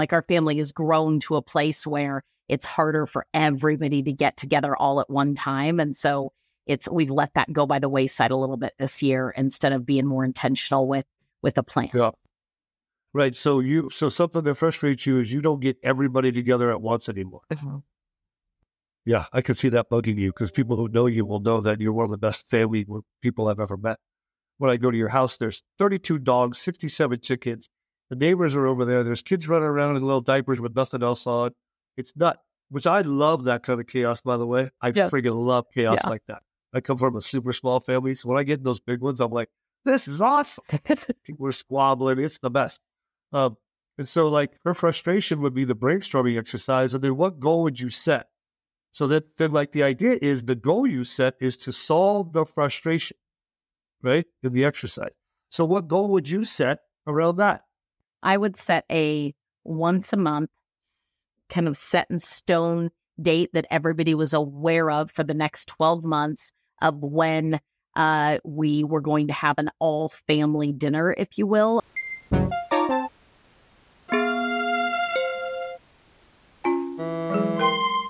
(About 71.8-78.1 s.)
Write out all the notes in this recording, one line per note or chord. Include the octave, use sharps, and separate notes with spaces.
C7
A#1 E2 G#2 C#3 F#3 G3
F5
D#4 F4 C#5 A5 A#5 D6
C4 A5
B3 G#4 F5
C5
C#4 F4 G#5
E3
F#3 G#3 G#4
A#4 G5 C6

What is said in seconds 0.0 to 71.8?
Like our family has grown to a place where it's harder for everybody to get together all at one time, and so it's we've let that go by the wayside a little bit this year instead of being more intentional with with a plan. Yeah. Right. So you so something that frustrates you is you don't get everybody together at once anymore. Mm-hmm. Yeah, I can see that bugging you because people who know you will know that you're one of the best family people I've ever met. When I go to your house, there's 32 dogs, 67 chickens. The neighbors are over there. There's kids running around in little diapers with nothing else on. It's nut, which I love that kind of chaos, by the way. I Yeah. friggin' love chaos Yeah. like that. I come from a super small family. So when I get in those big ones, I'm like, this is awesome. People are squabbling. It's the best. Um, and so, like, her frustration would be the brainstorming exercise. And then what goal would you set? So that then, like, the idea is the goal you set is to solve the frustration, right? In the exercise. So, what goal would you set around that? I would set a once a month kind of set in stone date that everybody was aware of for the next 12 months of when uh, we were going to have an all family dinner, if you will.